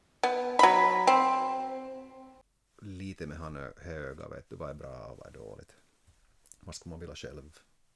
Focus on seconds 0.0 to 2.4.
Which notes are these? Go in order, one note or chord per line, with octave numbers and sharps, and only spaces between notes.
B3
F#3 B5
C4